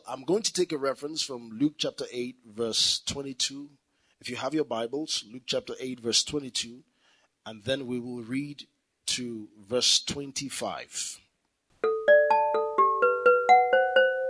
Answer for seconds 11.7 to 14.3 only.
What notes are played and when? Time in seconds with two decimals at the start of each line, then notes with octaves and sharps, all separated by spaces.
11.84 A4
12.08 D5
12.30 A5
12.55 A4
12.78 G4
13.02 B4
13.26 B4
13.49 F#5
13.73 C5
13.96 C5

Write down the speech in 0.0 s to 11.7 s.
I'm going to take a reference from Luke chapter 8 verse 22. If you have your Bibles, Luke chapter 8 verse 22, and then we will read to verse 25.